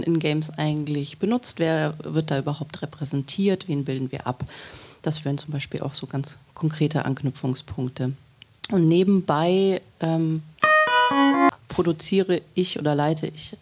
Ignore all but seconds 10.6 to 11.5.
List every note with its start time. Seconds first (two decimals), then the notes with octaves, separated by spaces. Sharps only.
10.64 D#5
10.87 B4
11.11 C#4
11.34 F4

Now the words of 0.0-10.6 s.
in Games eigentlich benutzt, wer wird da überhaupt repräsentiert, wen bilden wir ab. Das wären zum Beispiel auch so ganz konkrete Anknüpfungspunkte. Und nebenbei ähm,